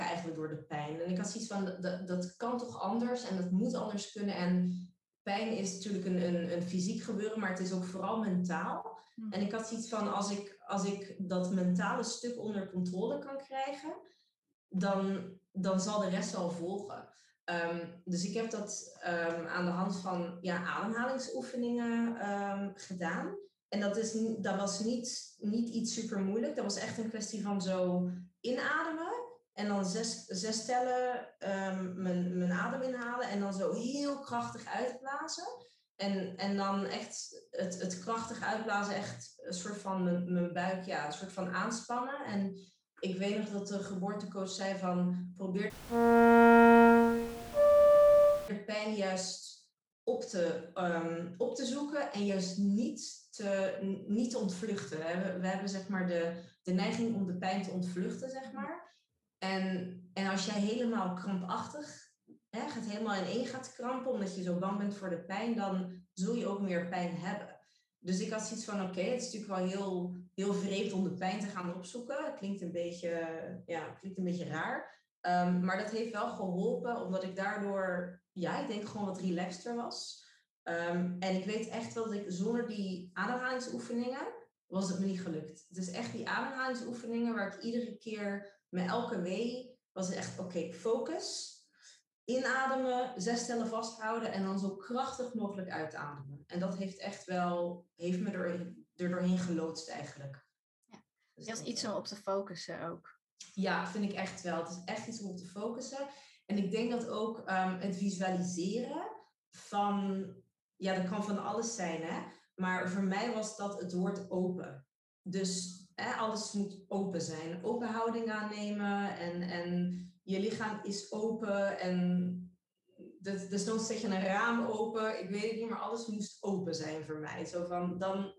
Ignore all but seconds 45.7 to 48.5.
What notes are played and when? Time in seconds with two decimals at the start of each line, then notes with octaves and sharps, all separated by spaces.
45.92 A#3
47.56 D5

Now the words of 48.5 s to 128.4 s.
de pijn juist op te, um, op te zoeken en juist niet te, niet te ontvluchten. We hebben, we hebben zeg maar de, de neiging om de pijn te ontvluchten, zeg maar. En, en als jij helemaal krampachtig hè, gaat helemaal in één gaat krampen omdat je zo bang bent voor de pijn, dan zul je ook meer pijn hebben. Dus ik had zoiets van, oké, het is natuurlijk wel heel, heel vreemd om de pijn te gaan opzoeken. Het klinkt een beetje, ja, klinkt een beetje raar. Um, maar dat heeft wel geholpen, omdat ik daardoor ja, ik denk gewoon wat relaxter was. Um, en ik weet echt wel dat ik zonder die ademhalingsoefeningen was het me niet gelukt. Het is echt die ademhalingsoefeningen waar ik iedere keer met elke wee was het echt oké, focus. Inademen, zes tellen vasthouden en dan zo krachtig mogelijk uitademen. En dat heeft echt wel, heeft me er, er doorheen geloodst eigenlijk. Ja. Dus dat is iets om op te focussen ook. Ja, vind ik echt wel. Het is echt iets om op te focussen. En ik denk dat ook um, het visualiseren van, ja, dat kan van alles zijn, hè. Maar voor mij was dat het woord open. Dus hè, alles moet open zijn. Open houding aannemen en, en je lichaam is open en desnoods zet je een raam open. Ik weet het niet, maar alles moest open zijn voor mij. Zo van, dan,